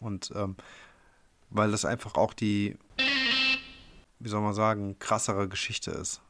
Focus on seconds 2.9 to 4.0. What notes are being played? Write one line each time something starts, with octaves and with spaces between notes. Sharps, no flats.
C4
C#4
C4
A#3
C4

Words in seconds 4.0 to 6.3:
wie soll man sagen, krassere Geschichte ist.